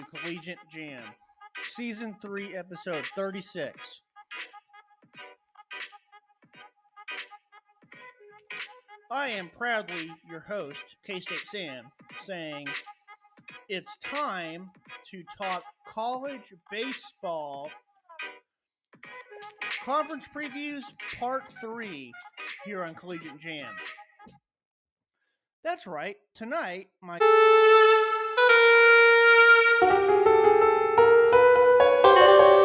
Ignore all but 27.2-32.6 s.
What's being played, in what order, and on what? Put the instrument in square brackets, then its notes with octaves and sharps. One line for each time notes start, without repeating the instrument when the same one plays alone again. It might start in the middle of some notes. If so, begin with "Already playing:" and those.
Already playing: [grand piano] G#4 [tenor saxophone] A4
[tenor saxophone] B4
A#4
[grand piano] F#4
G4
G#4
A4
G#4
A4
A#4
B4
B4
C#5
[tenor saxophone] G4 [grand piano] C5
[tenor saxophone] F#4 [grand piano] D5
[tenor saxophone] G4
[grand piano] C#5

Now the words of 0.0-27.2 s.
Collegiate Jam, Season 3, Episode 36. I am proudly your host, K State Sam, saying it's time to talk college baseball conference previews part 3 here on Collegiate Jam. That's right. Tonight, my